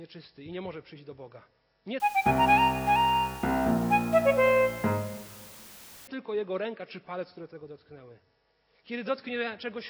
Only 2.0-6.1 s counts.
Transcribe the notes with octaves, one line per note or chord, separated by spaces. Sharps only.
G#5
G5
C2 C3 G#5
A#5
G#5
A#5
G#5
A#5
C2 C3
A#1 A#2
G#5
E5
C#5
C5
G#2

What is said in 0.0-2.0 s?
nieczysty i nie może przyjść do Boga. Nie